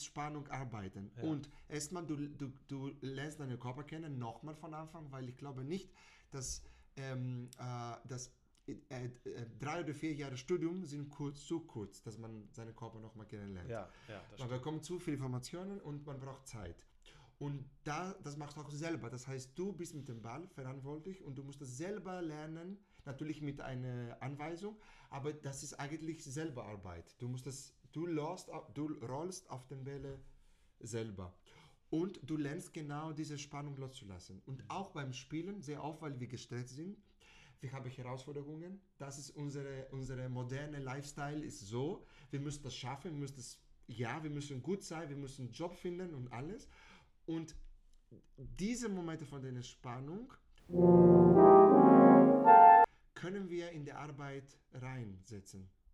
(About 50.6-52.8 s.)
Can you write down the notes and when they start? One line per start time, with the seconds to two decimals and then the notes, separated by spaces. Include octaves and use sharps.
50.72 D#2 B2 F3
51.35 G#3 D#4 E4 G4
51.70 D#3 F#3 G#3 A#3 C4 C#4
52.46 A4 A#4 F5 G5 A5